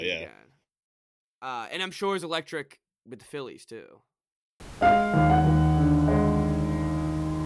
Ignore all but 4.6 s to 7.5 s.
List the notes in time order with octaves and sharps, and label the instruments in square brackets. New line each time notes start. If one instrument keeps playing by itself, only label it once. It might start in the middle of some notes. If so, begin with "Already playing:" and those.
[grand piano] G#3 [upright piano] F5
[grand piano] D#2
[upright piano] F#5
[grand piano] D#2
D3
G#3